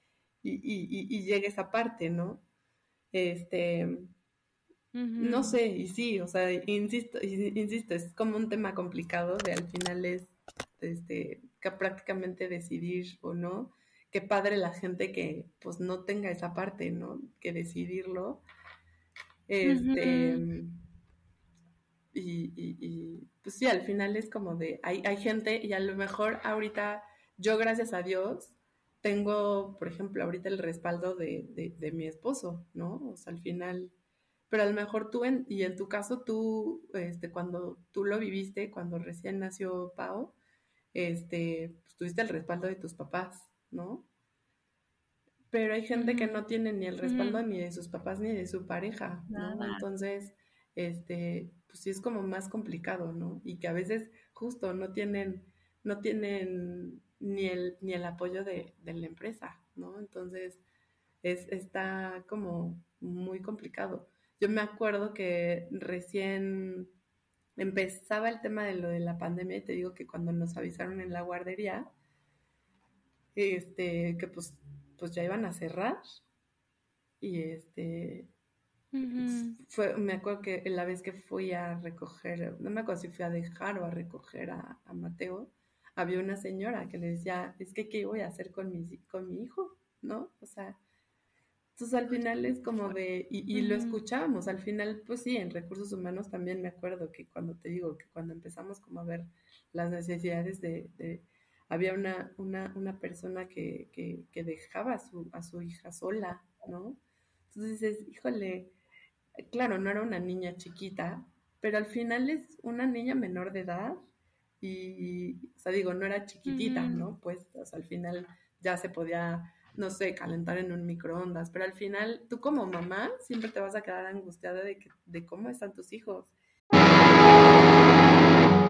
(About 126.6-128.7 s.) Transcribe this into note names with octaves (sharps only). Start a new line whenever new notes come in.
F#2 E3 G#4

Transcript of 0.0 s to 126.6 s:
y, y, y llegue esa parte, ¿no? Este, no sé, y sí, o sea, insisto, insisto, es como un tema complicado de al final es, este, que prácticamente decidir o no, qué padre la gente que pues no tenga esa parte, ¿no? Que decidirlo. Este, y, y, pues sí, al final es como de, hay, hay gente y a lo mejor ahorita yo gracias a Dios tengo, por ejemplo, ahorita el respaldo de, de, de mi esposo, ¿no? O sea, al final pero a lo mejor tú, en, y en tu caso, tú, este, cuando tú lo viviste, cuando recién nació Pau, este, pues tuviste el respaldo de tus papás, ¿no? Pero hay gente que no tiene ni el respaldo ni de sus papás ni de su pareja, ¿no? Entonces, este, pues sí es como más complicado, ¿no? Y que a veces justo no tienen, no tienen ni el, ni el apoyo de, de la empresa, ¿no? Entonces, es, está como muy complicado. Yo me acuerdo que recién empezaba el tema de lo de la pandemia y te digo que cuando nos avisaron en la guardería, este, que pues, pues ya iban a cerrar. Y este, fue, me acuerdo que la vez que fui a recoger, no me acuerdo si fui a dejar o a recoger a, Mateo, había una señora que le decía, es que qué voy a hacer con mi, con mi hijo, ¿no? O sea, entonces al final es como de, y, lo escuchábamos, al final, pues sí, en recursos humanos también me acuerdo que cuando te digo que cuando empezamos como a ver las necesidades de, había una, una, una persona que, que, dejaba a su, a su hija sola, ¿no? Entonces dices, híjole, claro, no era una niña chiquita, pero al final es una niña menor de edad y, o sea, digo, no era chiquitita, ¿no? Pues, o sea, al final ya se podía no sé, calentar en un microondas, pero al final tú como mamá siempre te vas a quedar angustiada de, que, de cómo están tus hijos.